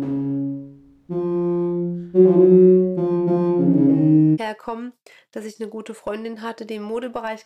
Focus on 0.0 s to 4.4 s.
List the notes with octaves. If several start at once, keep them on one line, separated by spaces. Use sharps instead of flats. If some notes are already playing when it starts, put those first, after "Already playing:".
Already playing: C#3
F3
F#3
F3
F#3
F3
F3
C#3
D#3
C#3
D#3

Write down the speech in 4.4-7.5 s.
herkomme, dass ich eine gute Freundin hatte, die im Modebereich